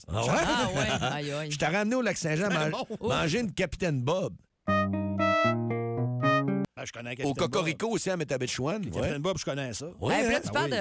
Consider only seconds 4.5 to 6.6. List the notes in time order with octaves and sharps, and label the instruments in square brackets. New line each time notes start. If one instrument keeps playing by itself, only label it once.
[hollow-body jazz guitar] G2 [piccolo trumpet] D#5
[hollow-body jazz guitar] D#4
[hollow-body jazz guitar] D#4 [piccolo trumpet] E5
[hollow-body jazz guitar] A#2
A#3
B2
[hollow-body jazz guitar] C#3 [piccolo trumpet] D#5
[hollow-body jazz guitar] G3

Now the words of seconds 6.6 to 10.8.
Ben, je connais Au Cocorico aussi à Métabetchouane. Capitaine Bob, je connais ça. Ouais, là, hein? tu Ah parles oui.